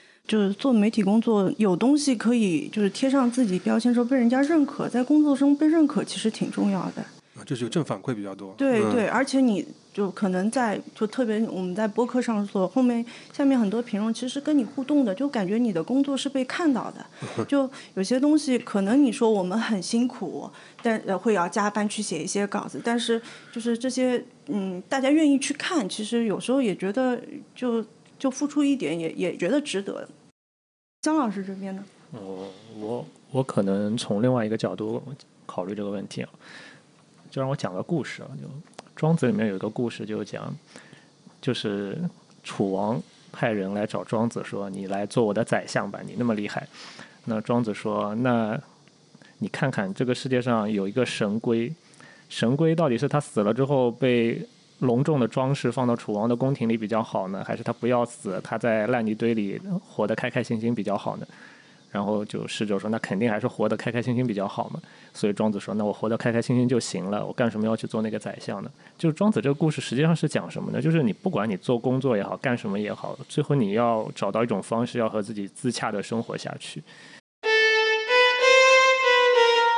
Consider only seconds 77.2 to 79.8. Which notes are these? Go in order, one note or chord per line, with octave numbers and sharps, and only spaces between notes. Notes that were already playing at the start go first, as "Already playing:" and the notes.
A4
B4
C5
B4
A#4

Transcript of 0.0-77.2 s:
就是做媒体工作，有东西可以就是贴上自己标签，说被人家认可，在工作中被认可，其实挺重要的。啊，就是有正反馈比较多。嗯对对，而且你就可能在就特别我们在播客上所后面下面很多评论，其实跟你互动的，就感觉你的工作是被看到的。就有些东西可能你说我们很辛苦，但呃会要加班去写一些稿子，但是就是这些嗯大家愿意去看，其实有时候也觉得就就付出一点也也觉得值得。姜老师这边呢？我我我可能从另外一个角度考虑这个问题啊，就让我讲个故事啊，就庄子里面有一个故事，就讲就是楚王派人来找庄子说：“你来做我的宰相吧，你那么厉害。”那庄子说：“那你看看这个世界上有一个神龟，神龟到底是他死了之后被隆重的装饰放到楚王的宫廷里比较好呢，还是他不要死，他在烂泥堆里活得开开心心比较好呢？”然后就侍者说：“那肯定还是活得开开心心比较好嘛。”所以庄子说：“那我活得开开心心就行了，我干什么要去做那个宰相呢？”就是庄子这个故事实际上是讲什么呢？就是你不管你做工作也好，干什么也好，最后你要找到一种方式，要和自己自洽的生活下去。